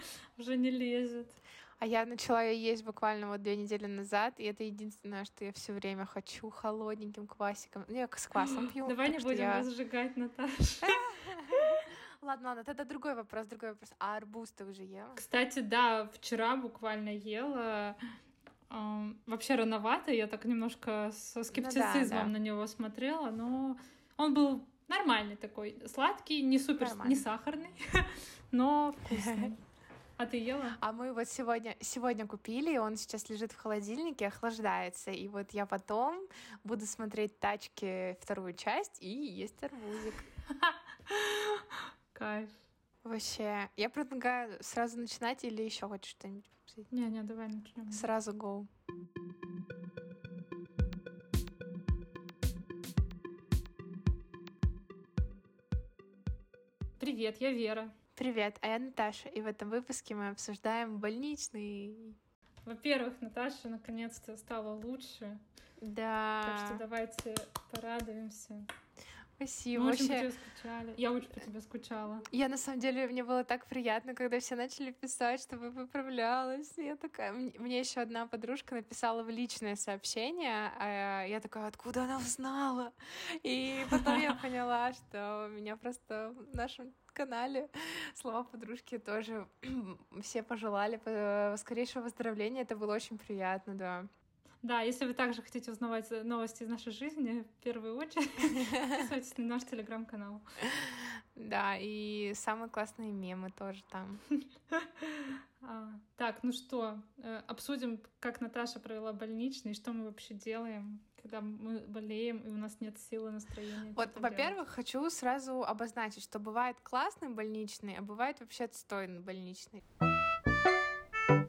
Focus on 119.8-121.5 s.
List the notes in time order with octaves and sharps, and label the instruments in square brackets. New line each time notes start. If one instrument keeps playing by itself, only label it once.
[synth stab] E2 [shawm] E5
[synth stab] A#1 [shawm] D5
[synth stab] F#4 E5 C7
[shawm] A4
[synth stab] D3 G3 B4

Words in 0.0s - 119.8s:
уже не лезет. А я начала ее есть буквально вот две недели назад, и это единственное, что я все время хочу холодненьким квасиком. Ну, я с квасом пью. Давай не будем я... разжигать, Наташа. Ладно, ладно, тогда другой вопрос, другой вопрос. А арбуз ты уже ела? Кстати, да, вчера буквально ела. Вообще рановато, я так немножко со скептицизмом ну, да, да. на него смотрела, но он был нормальный такой, сладкий, не супер, Нормально. не сахарный, но вкусный. А ты ела? А мы вот сегодня, сегодня купили, и он сейчас лежит в холодильнике, охлаждается. И вот я потом буду смотреть «Тачки» вторую часть и есть арбузик. Кайф. Вообще, я предлагаю сразу начинать или еще хочешь что-нибудь обсудить? Не-не, давай начнем. Сразу go. Привет, я Вера. Привет, а я Наташа, и в этом выпуске мы обсуждаем больничный. Во-первых, Наташа наконец-то стала лучше. Да. Так что давайте порадуемся. Спасибо. Мы очень по тебе скучали. Я очень по тебе скучала. Я на самом деле, мне было так приятно, когда все начали писать, чтобы поправлялась. Я такая... Мне еще одна подружка написала в личное сообщение, а я такая, откуда она узнала? И потом я поняла, что меня просто в нашем канале слова подружки тоже все пожелали скорейшего выздоровления. Это было очень приятно, да. Да, если вы также хотите узнавать новости из нашей жизни, в первую очередь подписывайтесь на наш телеграм-канал. Да, и самые классные мемы тоже там. А, так, ну что, э, обсудим, как Наташа провела больничный, что мы вообще делаем, когда мы болеем, и у нас нет силы, настроения. Вот, во-первых, хочу сразу обозначить, что бывает классный больничный, а бывает вообще отстойный больничный.